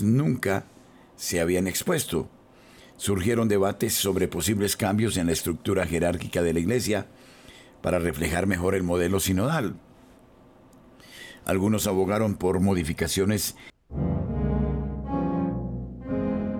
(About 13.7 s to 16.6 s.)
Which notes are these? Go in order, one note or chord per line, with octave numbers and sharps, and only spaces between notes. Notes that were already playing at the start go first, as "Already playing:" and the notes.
F#1 D2 E3 F3 G3
F#1 C2 D3 G#3 A#3
E2 F3 G3 C#4
B1
F#1 E2 G#3 C4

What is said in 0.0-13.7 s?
nunca se habían expuesto. Surgieron debates sobre posibles cambios en la estructura jerárquica de la Iglesia, para reflejar mejor el modelo sinodal. Algunos abogaron por modificaciones